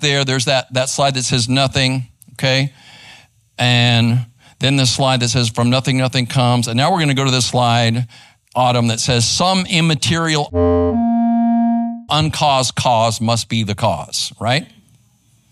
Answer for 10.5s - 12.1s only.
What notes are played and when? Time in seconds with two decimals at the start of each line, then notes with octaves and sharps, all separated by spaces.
10.53 F2
10.91 A#3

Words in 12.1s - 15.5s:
uncaused cause must be the cause, right?